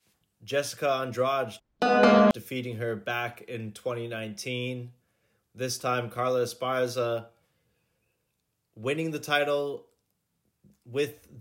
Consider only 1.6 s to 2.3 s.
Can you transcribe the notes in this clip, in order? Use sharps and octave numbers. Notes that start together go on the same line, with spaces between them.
G#3 B3
A#3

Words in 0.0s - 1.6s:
Jessica Andrade